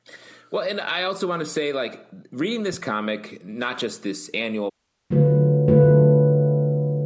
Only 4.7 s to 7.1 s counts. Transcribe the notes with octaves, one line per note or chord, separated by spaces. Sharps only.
D3 F#3 A3 F4 B4
D3 F#3 A3 F4 B4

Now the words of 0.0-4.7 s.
Well, and I also want to say, like, reading this comic, not just this annual,